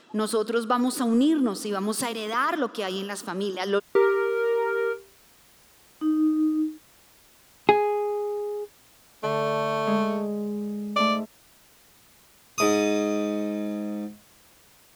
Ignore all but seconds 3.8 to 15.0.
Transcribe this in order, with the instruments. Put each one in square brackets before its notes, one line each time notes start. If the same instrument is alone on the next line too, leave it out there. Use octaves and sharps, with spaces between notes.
[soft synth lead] G4 [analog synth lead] A#4
[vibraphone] D#4
[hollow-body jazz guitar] G#4
[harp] D3 [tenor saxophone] A3
[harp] G#3
[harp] G#2 A3 [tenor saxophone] D5
[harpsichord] G#2 D#6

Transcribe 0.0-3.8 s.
nosotros vamos a unirnos y vamos a heredar lo que hay en las familias, lo